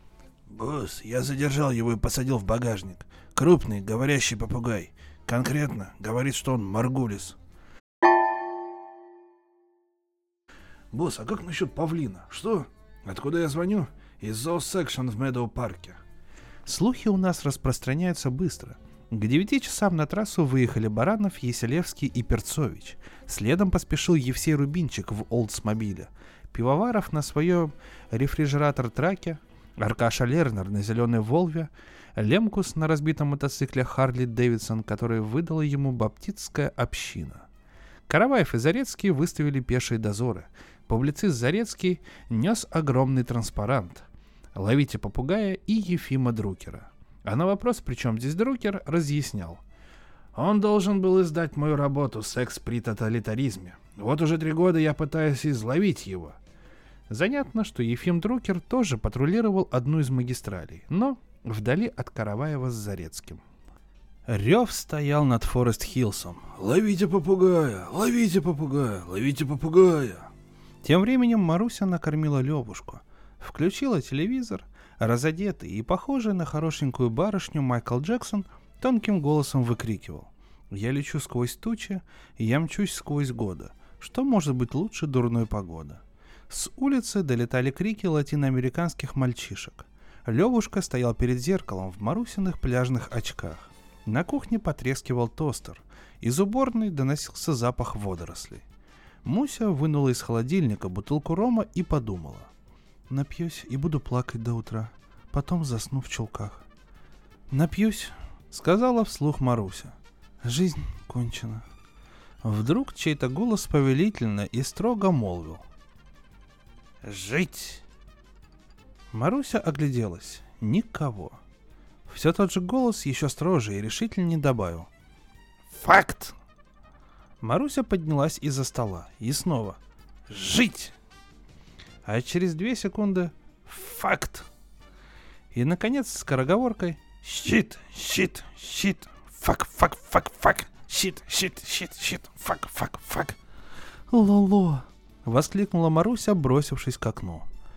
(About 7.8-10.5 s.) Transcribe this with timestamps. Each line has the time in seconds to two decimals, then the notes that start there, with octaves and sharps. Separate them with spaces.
8.03 F4 D#5 E5 G5 A5 C#6